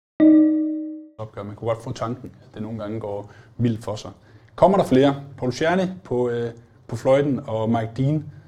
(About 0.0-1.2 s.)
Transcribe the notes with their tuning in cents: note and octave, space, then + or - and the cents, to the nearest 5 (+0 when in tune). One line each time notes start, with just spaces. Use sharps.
D#4 +0 D5 +0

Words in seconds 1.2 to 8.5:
opgør. Man kunne godt få tanken, at det nogle gange går vildt for sig. Kommer der flere? Paul Czerny på, på fløjten og Mike Dean,